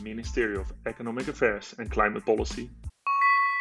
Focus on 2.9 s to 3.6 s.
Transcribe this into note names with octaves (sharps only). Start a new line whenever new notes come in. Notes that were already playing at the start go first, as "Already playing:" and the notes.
C#6
B6
B6